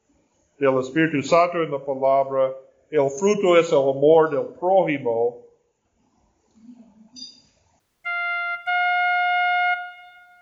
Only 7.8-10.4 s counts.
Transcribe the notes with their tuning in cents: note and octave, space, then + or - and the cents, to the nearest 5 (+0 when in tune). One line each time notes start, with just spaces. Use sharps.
F5 -5
F5 +40